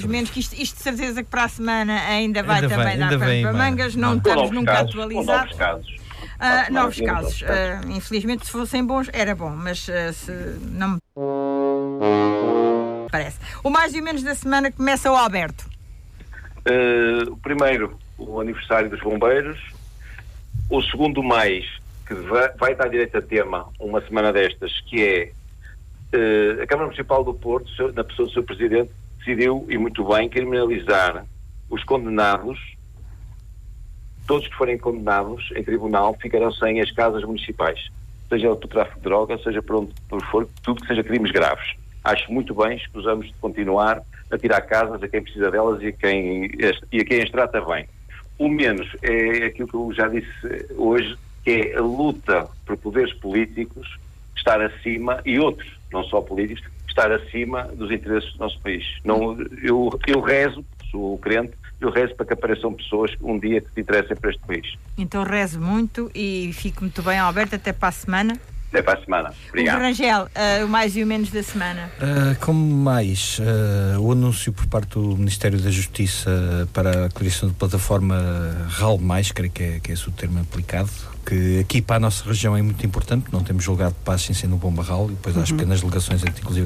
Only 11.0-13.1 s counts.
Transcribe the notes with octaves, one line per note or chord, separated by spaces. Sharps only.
C#3
G#2
A#2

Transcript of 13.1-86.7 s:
parece. O mais e o menos da semana começa o Alberto. o primeiro, o aniversário dos bombeiros. O segundo, mais, que vai, vai dar direito a tema uma semana destas, que é a Câmara Municipal do Porto, na pessoa do seu presidente, decidiu, e muito bem, criminalizar os condenados todos que forem condenados em tribunal ficarão sem as casas municipais seja por tráfico de drogas, seja por onde por for, tudo que seja crimes graves. Acho muito bem, escusamos de continuar a tirar casas a quem precisa delas e a quem, e a quem as trata bem. O menos é aquilo que eu já disse hoje, que é a luta por poderes políticos estar acima, e outros, não só políticos, estar acima dos interesses do nosso país. Não, eu, eu rezo, sou crente, eu rezo para que apareçam pessoas um dia que se interessem para este país. Então rezo muito e fico muito bem, Alberto, até para a semana. Até para a semana. Obrigado. O Rangel, uh, o mais e o menos da semana. Uh, como mais, uh, o anúncio por parte do Ministério da Justiça para a criação de plataforma RAL, creio que é, que é esse o termo aplicado, que aqui para a nossa região é muito importante, não temos julgado passos sem ser no Bomba RAL, e depois uhum. há pequenas delegações, inclusive